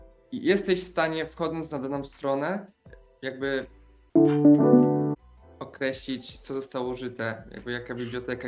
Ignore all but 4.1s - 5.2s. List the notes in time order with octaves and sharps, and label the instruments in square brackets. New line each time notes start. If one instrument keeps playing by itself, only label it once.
[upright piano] D3 [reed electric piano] E4
[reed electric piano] D4
[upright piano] A3 D4 F#4 B4
[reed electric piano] B3